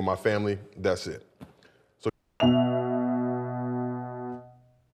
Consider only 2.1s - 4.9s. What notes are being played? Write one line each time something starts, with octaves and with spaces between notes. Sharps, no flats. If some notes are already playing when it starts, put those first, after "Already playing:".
B2 E5 F7